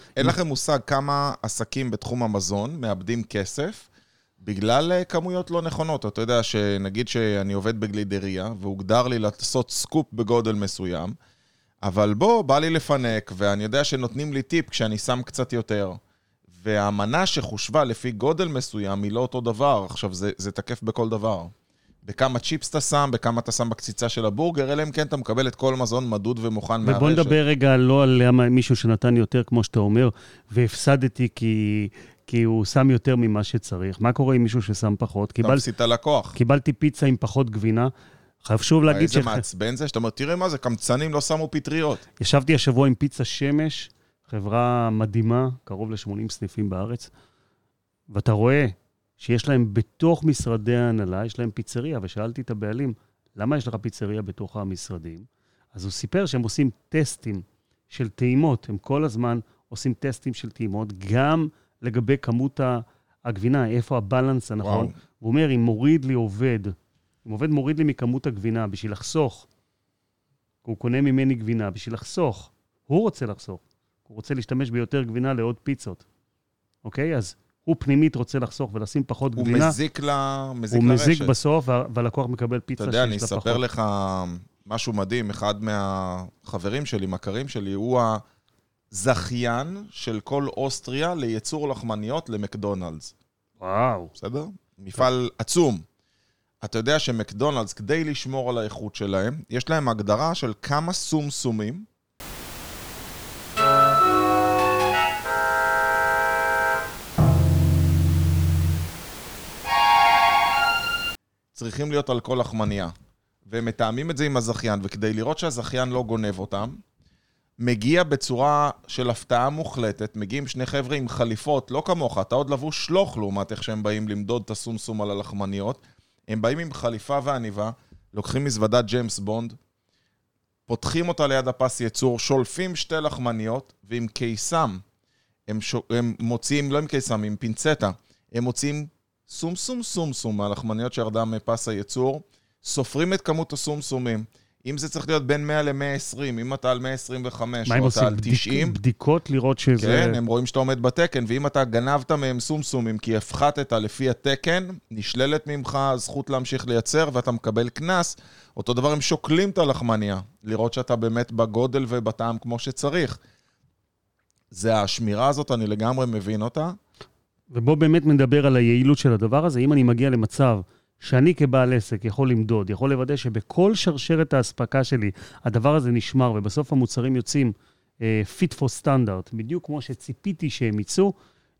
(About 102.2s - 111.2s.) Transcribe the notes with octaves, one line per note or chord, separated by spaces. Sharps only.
C#3 A3 E6
G#2 F#4
A5
G#5
E5 F#5 A#5
G#4 A#4 C5 E5
F2 C3 D#3 E3
F5 G5 G#5 A#5 C#6
F6